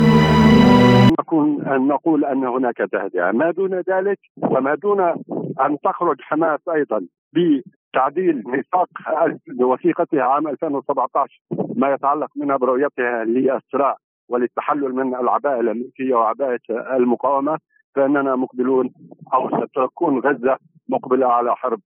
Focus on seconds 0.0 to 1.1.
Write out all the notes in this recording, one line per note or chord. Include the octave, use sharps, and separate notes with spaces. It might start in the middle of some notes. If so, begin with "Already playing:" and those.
Already playing: D#2 D#3 A3 B5
B2 G3 B3 B5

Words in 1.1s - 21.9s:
نكون أن نقول أن هناك تهدئة. ما دون ذلك وما دون أن تخرج حماس أيضا بتعديل ميثاق وثيقتها عام 2017 ما يتعلق منها برؤيتها للصراع وللتحلل من العباءة الأمريكية وعباءة المقاومة فإننا مقبلون أو ستكون غزة مقبلة على حرب